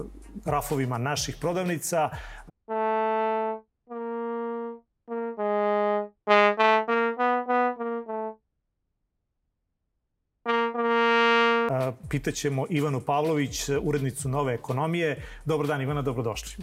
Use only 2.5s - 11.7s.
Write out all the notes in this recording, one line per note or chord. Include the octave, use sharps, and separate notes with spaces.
A3
A#3
A#3
G#3
G#3
A3
A#3
B3
B3
A#3
A3
A#3
A#3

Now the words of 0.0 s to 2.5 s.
rafovima naših prodavnica?